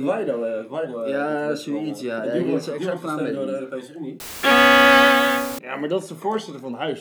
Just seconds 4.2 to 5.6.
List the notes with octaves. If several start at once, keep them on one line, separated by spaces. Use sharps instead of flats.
B3 C#4